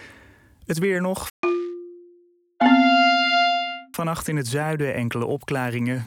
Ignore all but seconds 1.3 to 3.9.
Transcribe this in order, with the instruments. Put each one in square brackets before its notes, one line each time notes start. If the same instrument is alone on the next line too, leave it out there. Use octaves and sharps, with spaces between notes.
[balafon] F4
[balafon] B3 C4 [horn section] F5